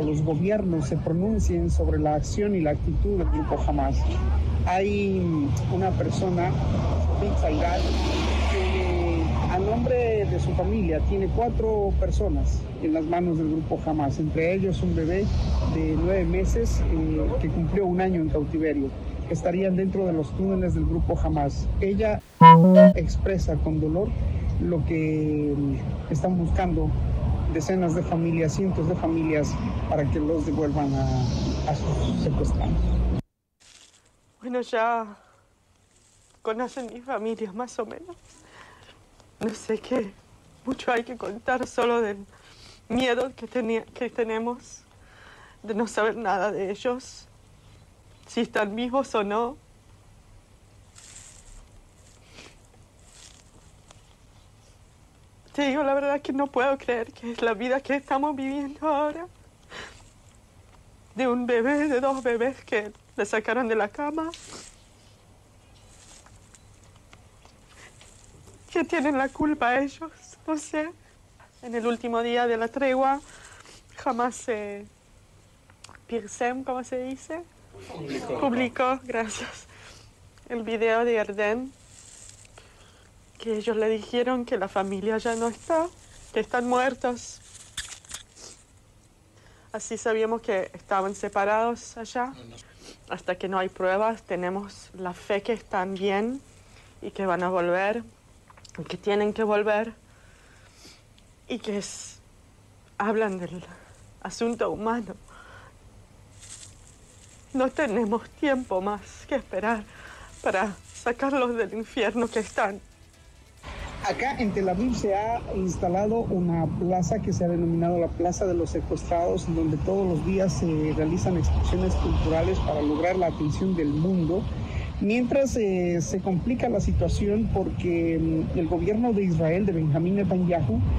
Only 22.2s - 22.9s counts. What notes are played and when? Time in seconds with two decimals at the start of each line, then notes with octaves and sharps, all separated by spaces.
22.41 E3 B5
22.64 F#3
22.75 D#5